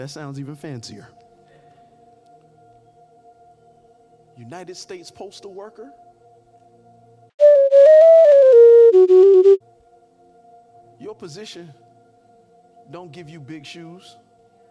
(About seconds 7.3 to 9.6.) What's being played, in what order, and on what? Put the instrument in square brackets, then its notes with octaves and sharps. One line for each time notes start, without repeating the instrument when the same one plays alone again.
[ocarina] D5
C#5
C#5
D#5
E5
D5
C#5
C5
A#4
F#4
F#4
G4
F#4
G4